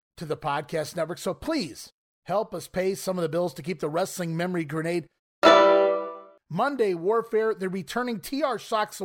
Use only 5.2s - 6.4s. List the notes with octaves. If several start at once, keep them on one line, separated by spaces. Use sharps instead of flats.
G3 E4 B4 D5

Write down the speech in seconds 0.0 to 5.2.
to the podcast network. So please help us pay some of the bills to keep the Wrestling Memory Grenade